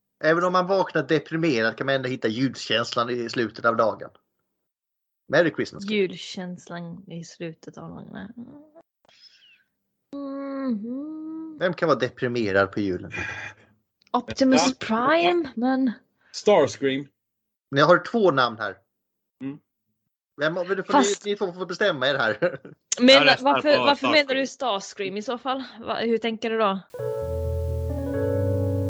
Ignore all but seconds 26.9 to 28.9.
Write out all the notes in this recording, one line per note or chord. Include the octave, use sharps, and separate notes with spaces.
B4
B2 A4 C#5
E2
B2
B2
C#4 D5
C#5
B4
G2 A4 C#5
G2
C#4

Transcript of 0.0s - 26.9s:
Även om man vaknar deprimerad kan man ändå hitta ljuskänslan i slutet av dagen. Merry Christmas. Julkänslan i slutet av dagen. Mm. Vem kan vara deprimerad på julen? Optimus. Prime, men... Starscream. Ni har två namn här. Mm. Vem, men du får, Fast- ni, ni får, får bestämma er här. Men varför, varför menar du Starscream i så fall? Va, hur tänker du då?